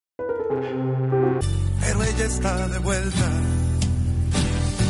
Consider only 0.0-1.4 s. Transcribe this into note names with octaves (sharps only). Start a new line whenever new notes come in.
B4
A#4
A4
C3 G#4
G4
F#4